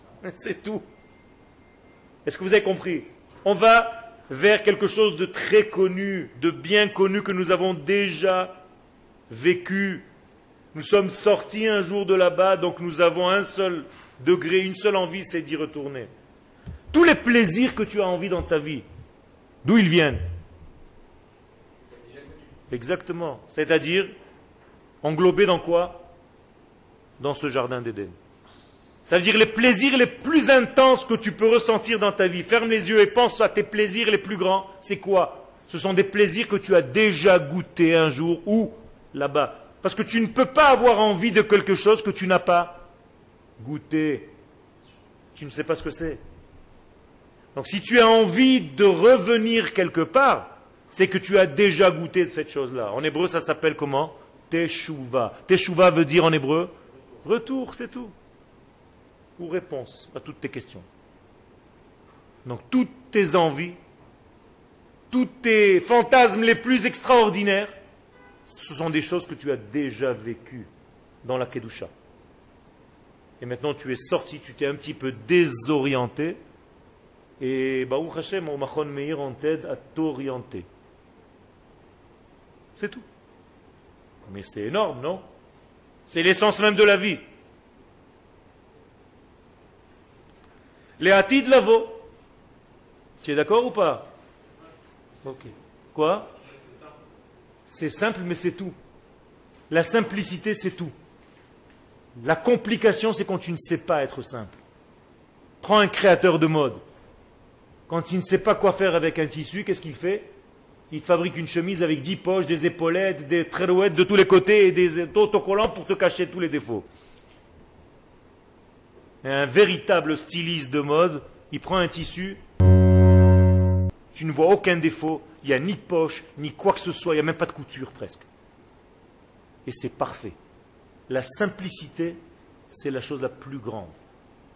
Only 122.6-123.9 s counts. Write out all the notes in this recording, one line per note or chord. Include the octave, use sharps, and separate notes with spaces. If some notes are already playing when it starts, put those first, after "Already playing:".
Already playing: F#2